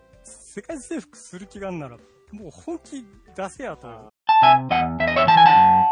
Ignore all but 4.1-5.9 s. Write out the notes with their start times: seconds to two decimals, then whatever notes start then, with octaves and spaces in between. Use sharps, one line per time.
4.29 A5
4.42 C3 E5 G#5
4.70 E2 D#5 F#5
5.00 E2 E5
5.07 D#5
5.16 C#5 E5
5.27 E3 A5
5.37 G#5
5.46 F#5 A5
5.55 F#2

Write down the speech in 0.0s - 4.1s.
世界征服する気があるなら、もう本気出せやと